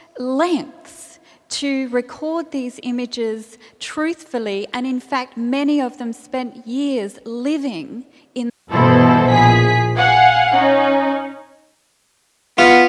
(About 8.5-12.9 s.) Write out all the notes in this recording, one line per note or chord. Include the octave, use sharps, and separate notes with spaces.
G2 B2 E3 E4 A4 C5
A#1 F3 G#4 B6
F5 F#5 G#5
C#4 D#4
B3 F4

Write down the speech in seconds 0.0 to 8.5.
lengths to record these images truthfully, and in fact, many of them spent years living in